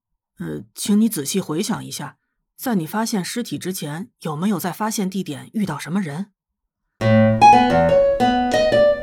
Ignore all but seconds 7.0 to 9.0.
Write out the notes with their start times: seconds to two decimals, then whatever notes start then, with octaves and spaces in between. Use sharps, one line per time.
7.01 A2
7.42 G#5
7.53 B3
7.70 E2
7.89 C#5
8.20 B3
8.53 D#5
8.72 D5